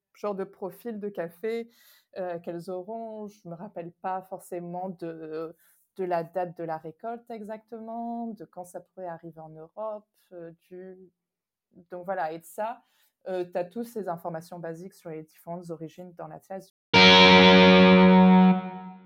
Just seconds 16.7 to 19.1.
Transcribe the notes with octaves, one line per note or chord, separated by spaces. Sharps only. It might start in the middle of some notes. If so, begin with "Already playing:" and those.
F#3 A#4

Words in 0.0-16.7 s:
genre de profil de café qu'elles auront. Je ne me rappelle pas forcément de, de la date de la récolte exactement, de quand ça pourrait arriver en Europe. du... Donc voilà, et de ça, tu as toutes ces informations basiques sur les différentes origines dans l'atlas